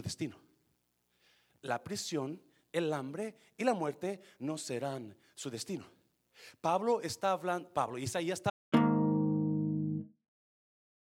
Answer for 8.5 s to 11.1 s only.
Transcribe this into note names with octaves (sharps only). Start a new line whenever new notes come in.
G#2 D#3 A#3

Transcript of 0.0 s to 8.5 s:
destino. La prisión, el hambre y la muerte no serán su destino. Pablo está hablando, Pablo, Isaías está